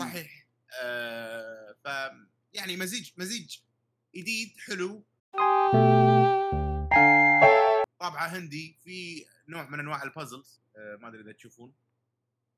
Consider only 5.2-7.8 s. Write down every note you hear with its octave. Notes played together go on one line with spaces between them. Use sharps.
G4 G#5 C6 D#6
B2 A3
D2
D3 F5 G5 G#5 A#5 C7
A4 C#5 E5 G5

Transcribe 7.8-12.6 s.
طابعه هندي في نوع من أنواع ال puzzles آه ما أدري إذا تشوفون.